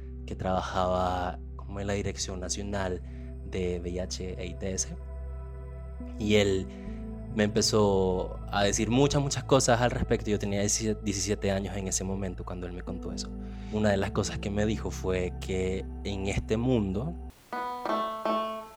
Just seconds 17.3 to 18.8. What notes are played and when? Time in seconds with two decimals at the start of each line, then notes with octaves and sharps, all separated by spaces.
17.53 B3
17.85 G3
17.89 A3
18.25 A3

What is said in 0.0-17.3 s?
que trabajaba como en la Dirección Nacional de VIH e ITS. Y él me empezó a decir muchas, muchas cosas al respecto. Yo tenía 17 años en ese momento cuando él me contó eso. Una de las cosas que me dijo fue que en este mundo,